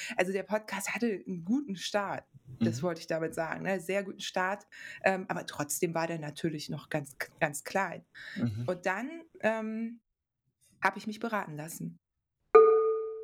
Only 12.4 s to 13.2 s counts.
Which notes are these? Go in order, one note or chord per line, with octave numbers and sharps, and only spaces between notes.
A4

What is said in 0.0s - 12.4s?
Also der Podcast hatte einen guten Start. Das mhm. wollte ich damit sagen. Ne? Sehr guten Start. Ähm, aber trotzdem war der natürlich noch ganz, ganz klein. Mhm. Und dann ähm, habe ich mich beraten lassen.